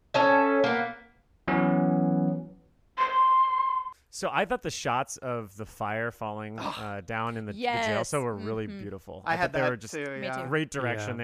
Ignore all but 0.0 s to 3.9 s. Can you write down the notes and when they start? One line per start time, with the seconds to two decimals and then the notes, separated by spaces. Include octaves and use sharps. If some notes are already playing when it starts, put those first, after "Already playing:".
0.14 C#4 A4 E5
0.64 A#3 B3
1.48 E3 F#3 B3 C#4
2.98 C6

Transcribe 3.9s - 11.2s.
So I thought the shots of the fire falling uh, down in the, the jail cell were really beautiful. I, had thought they that were just too Me yeah too. great direction Yeah.